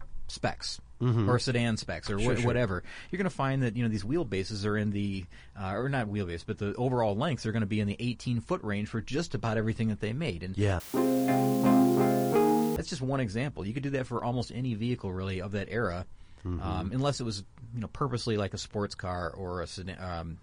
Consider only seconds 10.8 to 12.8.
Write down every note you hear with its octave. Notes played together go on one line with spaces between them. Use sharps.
C3 G#3 C4 F4
C3 G#3 C4 F4
C3 G#3 C4 F4
C3 G#3 C4 F4
D#3 A#3 G#4